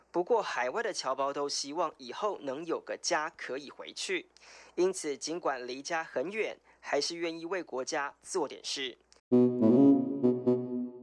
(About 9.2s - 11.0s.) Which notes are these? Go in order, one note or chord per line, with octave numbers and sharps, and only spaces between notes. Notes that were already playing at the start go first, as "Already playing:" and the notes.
B2
A2
B2
C#3
B2
B2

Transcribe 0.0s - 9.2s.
不过，海外的侨胞都希望以后能有个家可以回去，因此尽管离家很远，还是愿意为国家做点事。